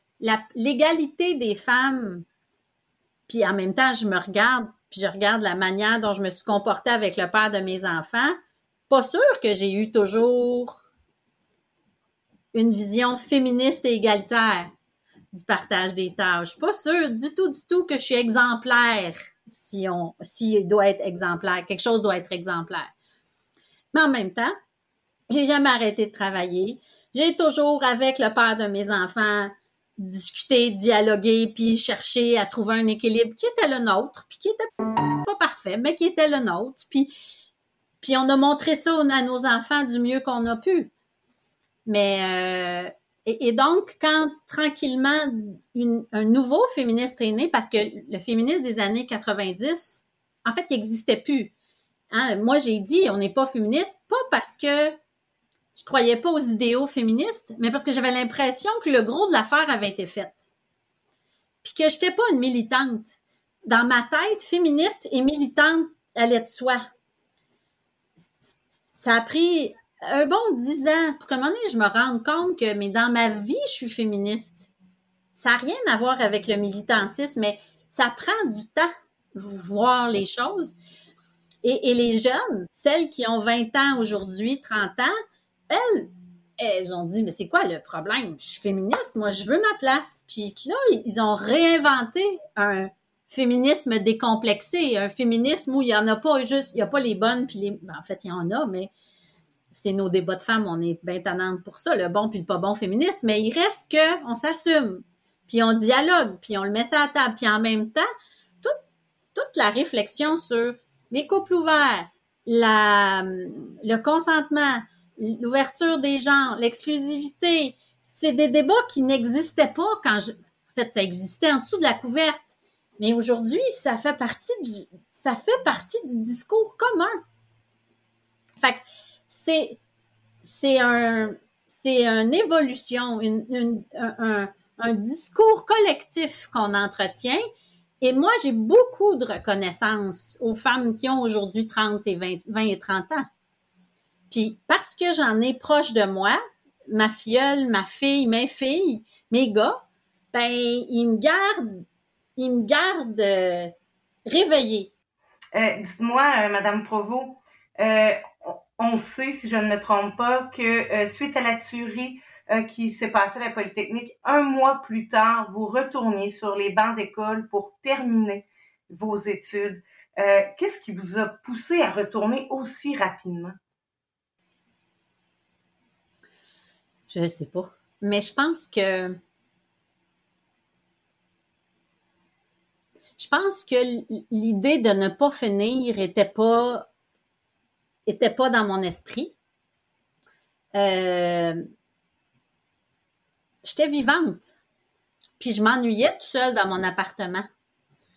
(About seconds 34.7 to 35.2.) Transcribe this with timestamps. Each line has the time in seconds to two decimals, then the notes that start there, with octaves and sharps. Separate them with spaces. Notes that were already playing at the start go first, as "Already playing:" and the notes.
34.79 A3
34.97 D3 A#5